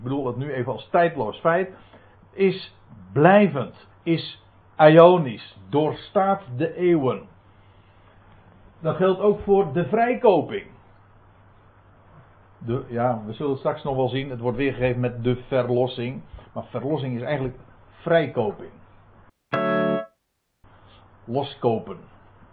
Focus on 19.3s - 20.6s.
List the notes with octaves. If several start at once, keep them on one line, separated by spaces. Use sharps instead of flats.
D3 F#3 A3 C#5 E5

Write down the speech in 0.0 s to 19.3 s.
bedoel het nu even als tijdloos feit, is blijvend, is ionisch, doorstaat de eeuwen. Dat geldt ook voor de vrijkoping. Ja, we zullen het straks nog wel zien. Het wordt weergegeven met de verlossing. Maar verlossing is eigenlijk vrijkoping.